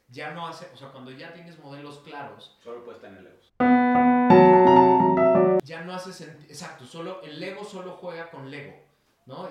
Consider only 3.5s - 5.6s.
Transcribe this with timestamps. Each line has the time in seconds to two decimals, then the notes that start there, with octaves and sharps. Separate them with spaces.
3.60 B3
3.95 B3
4.30 F#3 A5
4.53 A5
4.65 C3 A#5
4.76 A5
5.00 F#3 A#5
5.17 E5
5.35 F#3 D5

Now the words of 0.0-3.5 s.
Ya no hace, o sea, cuando ya tienes modelos claros, Solo puedes tener Legos.